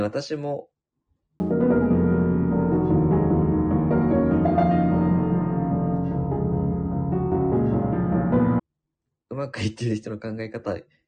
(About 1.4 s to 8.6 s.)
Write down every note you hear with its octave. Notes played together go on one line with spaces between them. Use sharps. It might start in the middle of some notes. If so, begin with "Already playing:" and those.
Already playing: F2 F#3 G#3 D#4 G#4
C#3 A#3 A#4
B3 B4
F1 A#3 A#4
G#3 G#4
F2 F4
F#3
C#3
F1
D#3 F#4
D#2
F#3 G#3 G#4
D#2
D#3
D#2
F#3 A#3 A#4
D#2 C#4 C#5
F2 D#4 D#5
F4 F5
F3
F4 F5
C#3 D#4 D#5
F1
F2
F3
C#3
F1
C#3
C#2
F3 G#3 G#4
C#2
C#3
C#2
F3 F#4
C#2 F#4
A#2 G#3 G#4
B1
F3
B1
A#2 B3 B4